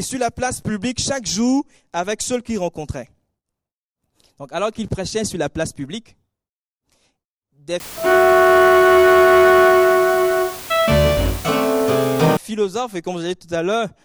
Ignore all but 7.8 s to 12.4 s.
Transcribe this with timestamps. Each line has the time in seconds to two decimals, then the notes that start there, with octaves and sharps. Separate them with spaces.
8.00 F#4 E5
10.70 E5
10.88 D2 D3 A3 D5
11.16 G#1 F#2
11.45 A3 C4 C#4 D5 E5 F#5
11.88 C3 C4 G#4
12.19 E2 D#3 F#3 G#3 B3 D4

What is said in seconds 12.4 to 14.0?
philosophes, et comme vous avez dit tout à l'heure,